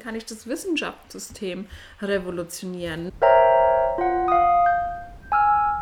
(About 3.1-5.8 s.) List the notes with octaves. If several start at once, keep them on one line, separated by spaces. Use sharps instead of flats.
A#4 C5 C#5 E5 G5 A#5
F4 F#5
F5 D#6
G6
G#5 E6 F6